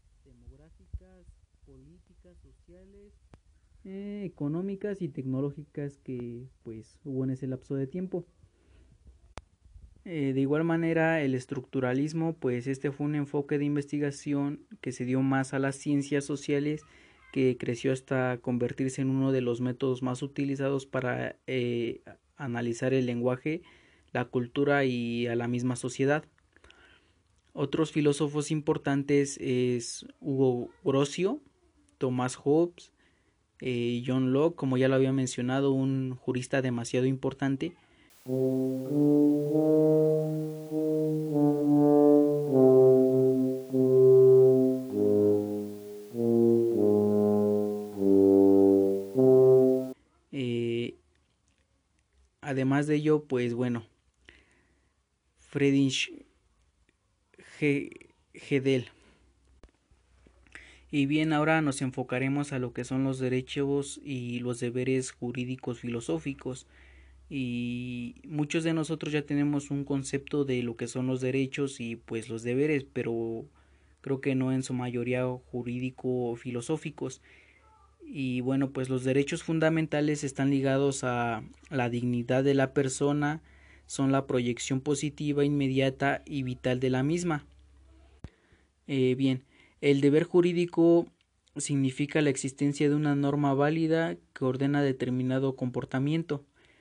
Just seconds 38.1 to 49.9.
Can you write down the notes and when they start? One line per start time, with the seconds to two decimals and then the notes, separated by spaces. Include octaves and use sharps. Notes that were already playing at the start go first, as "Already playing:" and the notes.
38.28 C3
38.88 D3
39.49 D#3
40.69 D#3
41.30 D3
41.60 D3
42.51 C3
43.11 C3
43.72 C3
44.93 G#2
46.13 A#2
46.74 G#2
47.96 G2
49.16 C3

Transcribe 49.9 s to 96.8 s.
Eh, además de ello, pues bueno, Friedrich Gedel. Y bien, ahora nos enfocaremos a lo que son los derechos y los deberes jurídicos filosóficos. Y muchos de nosotros ya tenemos un concepto de lo que son los derechos y pues los deberes, pero creo que no en su mayoría jurídico o filosóficos. Y bueno, pues los derechos fundamentales están ligados a la dignidad de la persona, son la proyección positiva, inmediata y vital de la misma. Eh, bien, el deber jurídico significa la existencia de una norma válida que ordena determinado comportamiento.